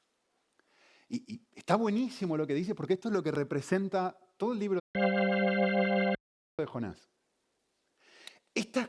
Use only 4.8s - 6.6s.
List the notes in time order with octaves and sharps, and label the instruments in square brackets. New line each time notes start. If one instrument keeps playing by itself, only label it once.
[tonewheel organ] G3 C5 F5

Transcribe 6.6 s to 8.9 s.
de Jonás. Estas